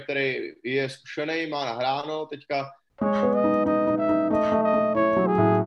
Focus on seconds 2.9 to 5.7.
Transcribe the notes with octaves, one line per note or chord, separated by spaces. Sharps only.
G#3 C#5
B3
D#5
D#4
D#4 D#5
D#4
E5
D#4
A3 D#5
A3
D#5
A3
E4 C#5
F#3
G#4
A2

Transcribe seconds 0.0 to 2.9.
který je zkušený, má nahráno, teďka